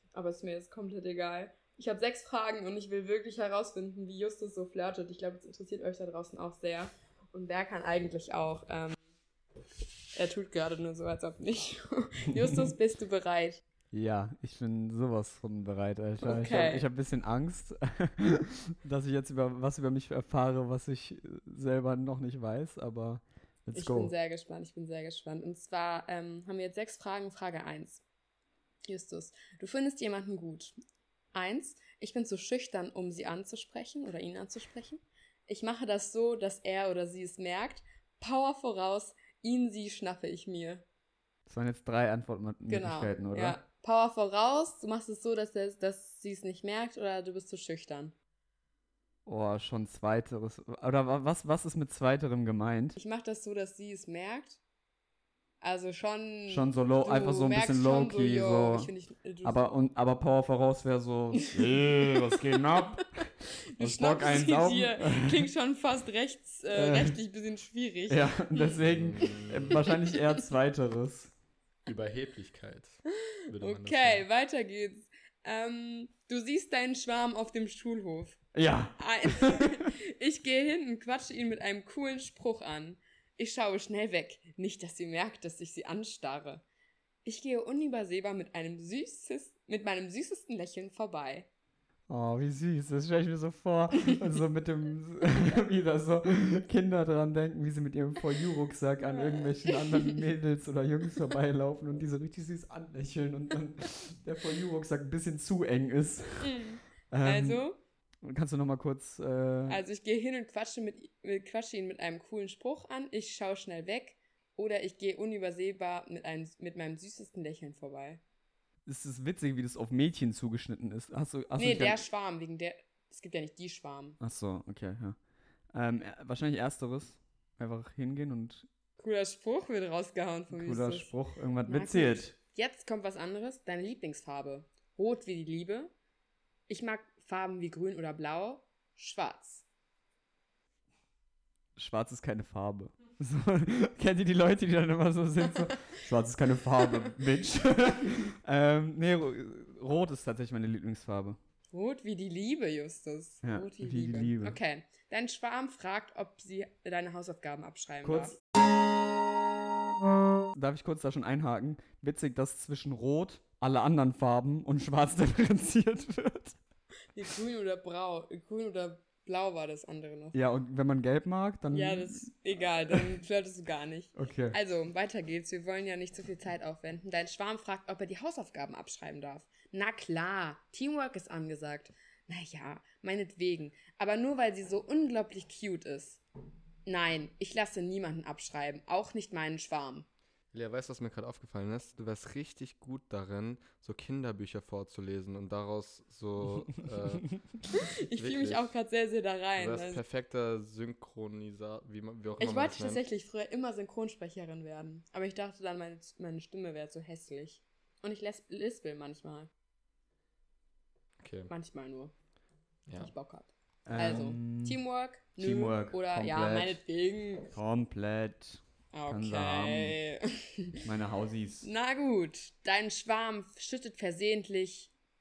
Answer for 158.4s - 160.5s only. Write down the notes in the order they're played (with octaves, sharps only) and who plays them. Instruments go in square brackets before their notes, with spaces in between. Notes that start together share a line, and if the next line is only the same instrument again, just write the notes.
[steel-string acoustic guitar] G#3 C#4 [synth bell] A#5
[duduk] G3